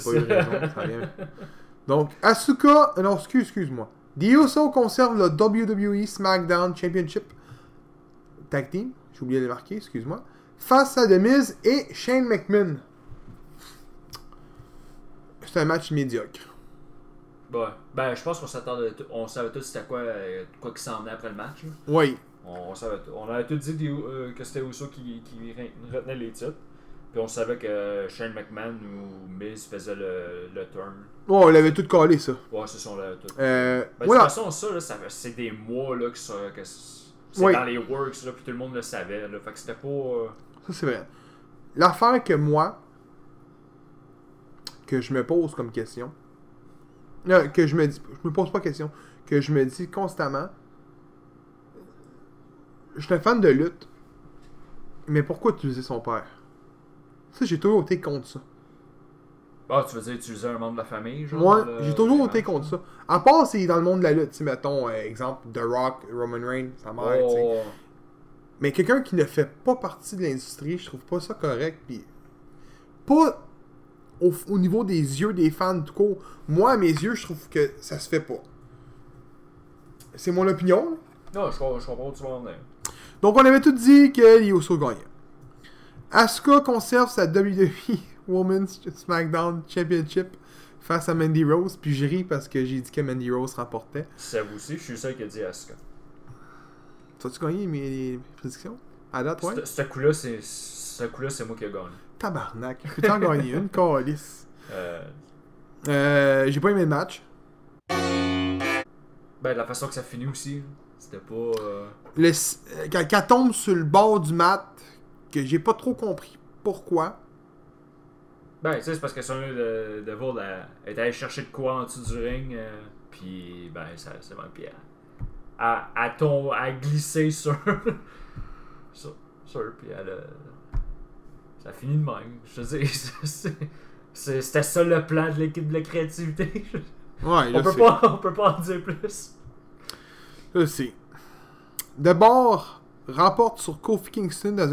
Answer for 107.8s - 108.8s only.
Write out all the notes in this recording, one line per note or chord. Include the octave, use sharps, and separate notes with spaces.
F#2 F3 F#4
C3 E4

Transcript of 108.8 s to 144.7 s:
ben, de la façon que ça finit aussi, c'était pas. euh, Le, euh, quand, quand elle tombe sur le bord du mat, que j'ai pas trop compris pourquoi? Ben, tu sais, c'est parce que Sonya de, de elle, elle est allée chercher de quoi en dessous du ring, euh, puis ben, ça, c'est bon, puis elle, tombe, elle a glissé sur. sur, sur, puis elle a. Ça finit de même. Je veux dire, c'est- c'est- c'était ça le plan de l'équipe de la créativité. Ouais, on, peut pas, on peut pas en dire plus. Je sais. D'abord, remporte sur Kofi Kingston dans